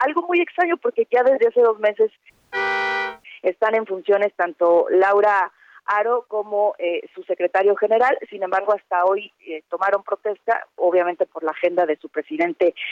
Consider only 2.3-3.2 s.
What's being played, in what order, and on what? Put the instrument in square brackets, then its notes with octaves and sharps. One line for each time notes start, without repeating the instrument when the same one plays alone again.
[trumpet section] A3 A#4 G5 [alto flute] G4 [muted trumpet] B4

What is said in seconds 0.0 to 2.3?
Algo muy extraño porque ya desde hace dos meses